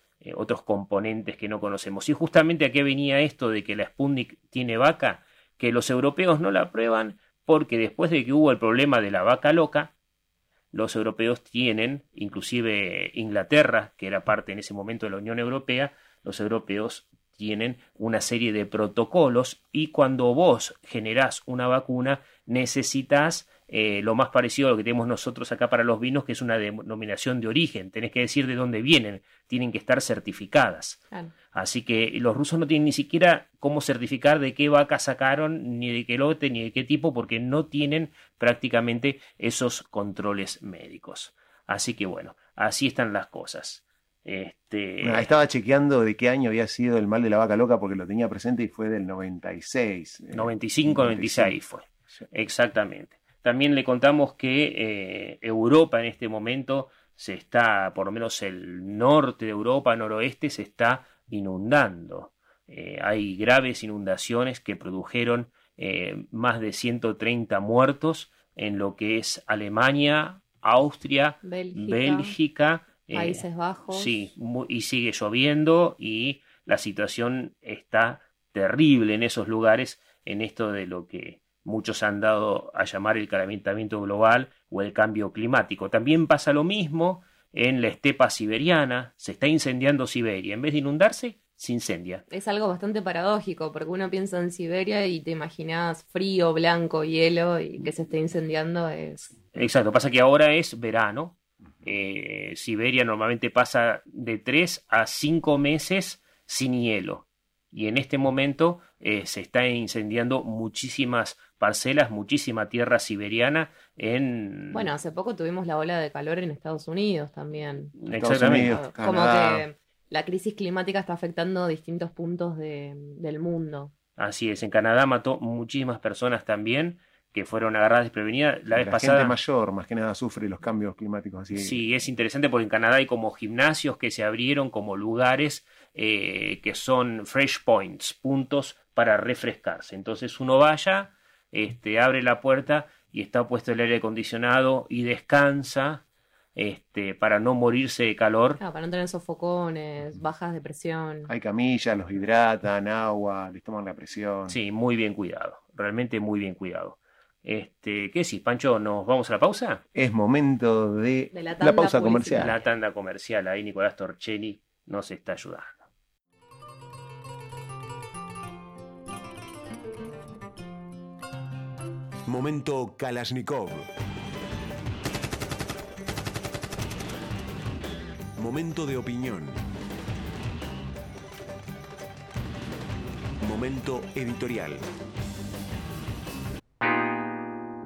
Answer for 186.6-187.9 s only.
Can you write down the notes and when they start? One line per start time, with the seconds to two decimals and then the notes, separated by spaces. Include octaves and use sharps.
186.81 A#2 B3 D#4 G4 G#4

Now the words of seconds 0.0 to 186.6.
eh, otros componentes que no conocemos. Y justamente a qué venía esto de que la Sputnik tiene vaca, que los europeos no la prueban porque después de que hubo el problema de la vaca loca, los europeos tienen, inclusive Inglaterra, que era parte en ese momento de la Unión Europea, los europeos tienen una serie de protocolos y cuando vos generás una vacuna necesitas eh, lo más parecido a lo que tenemos nosotros acá para los vinos, que es una denominación de origen. Tenés que decir de dónde vienen, tienen que estar certificadas. Claro. Así que los rusos no tienen ni siquiera cómo certificar de qué vaca sacaron, ni de qué lote, ni de qué tipo, porque no tienen prácticamente esos controles médicos. Así que bueno, así están las cosas. Este, Ah, estaba chequeando de qué año había sido el mal de la vaca loca porque lo tenía presente y fue del 96. eh, 95, 96 fue. Exactamente. También le contamos que eh, Europa en este momento se está, por lo menos el norte de Europa, noroeste, se está inundando. Eh, hay graves inundaciones que produjeron eh, más de 130 muertos en lo que es Alemania, Austria, Bélgica, Bélgica, Países Bajos. Sí, y sigue lloviendo y la situación está terrible en esos lugares, en esto de lo que muchos han dado a llamar el calentamiento global o el cambio climático. También pasa lo mismo en la estepa siberiana, se está incendiando Siberia, en vez de inundarse, se incendia. Es algo bastante paradójico, porque uno piensa en Siberia y te imaginas frío, blanco, hielo y que se esté incendiando es... Exacto, pasa que ahora es verano. eh, Siberia normalmente pasa de 3 a 5 meses sin hielo. Y en este momento eh, se está incendiando muchísimas parcelas, muchísima tierra siberiana en... Bueno, hace poco tuvimos la ola de calor en Estados Unidos también. Exactamente. Unidos, Como que la crisis climática está afectando distintos puntos de- del mundo. Así es, en Canadá mató muchísimas personas también que fueron agarradas desprevenidas. La vez la pasada... gente mayor, más que nada, sufre los cambios climáticos así. Sí, es interesante porque en Canadá hay como gimnasios que se abrieron como lugares eh, que son fresh points, puntos para refrescarse. Entonces uno vaya, este, abre la puerta y está puesto el aire acondicionado y descansa este, para no morirse de calor. Claro, para no tener sofocones, bajas de presión. Hay camillas, los hidratan, agua, les toman la presión. Sí, muy bien cuidado, realmente muy bien cuidado. Este, ¿Qué decís, Pancho? ¿Nos vamos a la pausa? Es momento de, De la pausa comercial. La tanda comercial, ahí Nicolás Torchelli nos está ayudando. Momento Kalashnikov. Momento de opinión. Momento editorial.